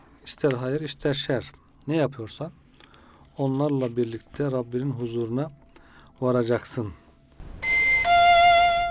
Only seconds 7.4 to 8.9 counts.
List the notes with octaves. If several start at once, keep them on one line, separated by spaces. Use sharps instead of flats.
C7
F5